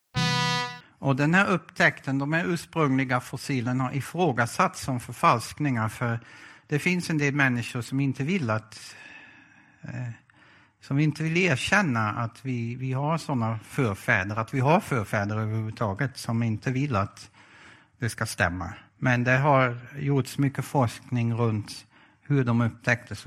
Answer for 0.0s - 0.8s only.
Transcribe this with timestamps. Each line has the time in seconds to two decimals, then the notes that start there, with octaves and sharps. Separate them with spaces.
0.16 C3 E3 G3 B3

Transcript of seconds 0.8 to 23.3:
Och den här upptäckten, de här ursprungliga fossilerna har ifrågasatts som förfalskningar för det finns en del människor som inte vill att eh, som inte vill erkänna att vi, vi har sådana förfäder, att vi har förfäder överhuvudtaget som inte vill att det ska stämma. Men det har gjorts mycket forskning runt hur de upptäcktes